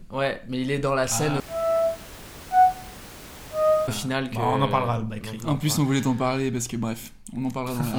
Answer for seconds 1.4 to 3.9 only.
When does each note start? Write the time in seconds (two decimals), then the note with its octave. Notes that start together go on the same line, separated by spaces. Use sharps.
1.51 E5
2.52 F#5
3.54 D#5